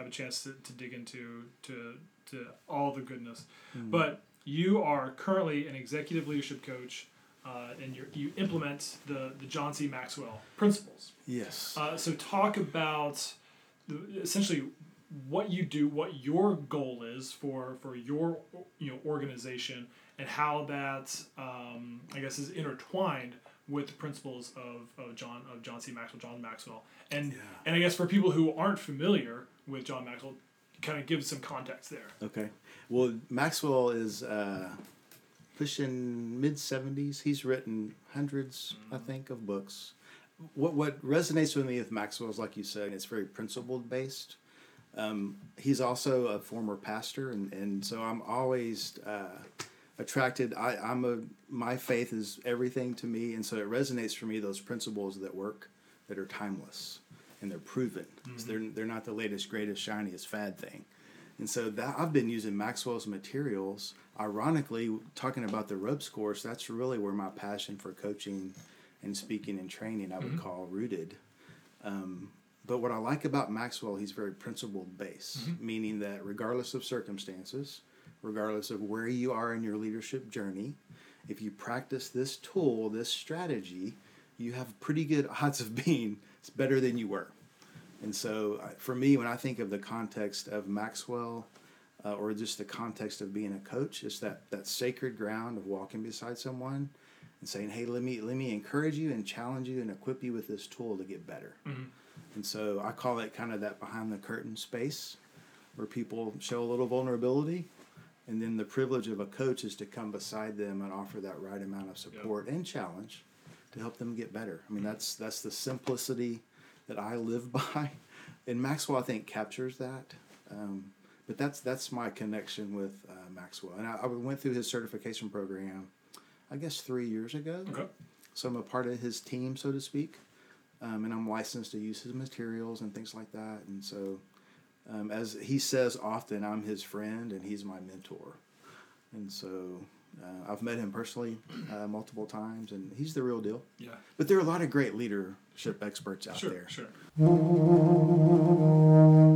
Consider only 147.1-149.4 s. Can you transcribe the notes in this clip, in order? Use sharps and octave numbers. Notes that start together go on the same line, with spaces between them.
D#3
F3
D#3
F3
D#3
F3
D#3
F3
D#3
F3
D#3
F3
D#3
F3
D#3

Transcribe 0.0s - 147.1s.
have a chance to, to dig into to to all the goodness. Mm-hmm. But you are currently an executive leadership coach, uh, and you you implement the the John C. Maxwell principles. yes, Uh, so talk about the, essentially what you do, what your goal is for for your you know organization, and how that um, I guess is intertwined with the principles of, of John of John C. Maxwell, John Maxwell, and and I guess for people who aren't familiar with John Maxwell, kind of give some context there. okay. Well, Maxwell is uh, pushing mid seventies. He's written hundreds, I think, of books. What what resonates with me with Maxwell is, like you said, it's very principled based. Um, he's also a former pastor, and, and so I'm always uh, attracted. I, I'm a my faith is everything to me, and so it resonates for me those principles that work, that are timeless, and they're proven. So they're they're not the latest, greatest, shiniest fad thing. And so that I've been using Maxwell's materials. Ironically, talking about the ropes course, that's really where my passion for coaching and speaking and training I would call rooted. Um, but what I like about Maxwell, he's very principled based, meaning that regardless of circumstances, regardless of where you are in your leadership journey, if you practice this tool, this strategy, you have pretty good odds of being better than you were. And so, uh, for me, when I think of the context of Maxwell, uh, or just the context of being a coach, it's that that sacred ground of walking beside someone and saying, "Hey, let me let me encourage you and challenge you and equip you with this tool to get better." And so, I call it kind of that behind the curtain space, where people show a little vulnerability, and then the privilege of a coach is to come beside them and offer that right amount of support and challenge to help them get better. I mean, that's that's the simplicity that I live by, and Maxwell I think captures that. Um, but that's that's my connection with uh, Maxwell, and I, I went through his certification program, I guess three years ago. Okay. So I'm a part of his team, so to speak, um, and I'm licensed to use his materials and things like that. And so, um, as he says often, I'm his friend and he's my mentor. And so, uh, I've met him personally uh, multiple times, and he's the real deal. Yeah. But there are a lot of great leadership experts out Sure. there, Sure.